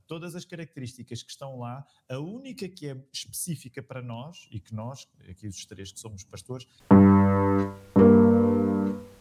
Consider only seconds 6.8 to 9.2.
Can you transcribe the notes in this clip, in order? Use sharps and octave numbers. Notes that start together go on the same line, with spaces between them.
G2
G2 A#3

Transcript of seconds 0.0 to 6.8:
Todas as características que estão lá, a única que é específica para nós, e que nós, aqui os três que somos pastores,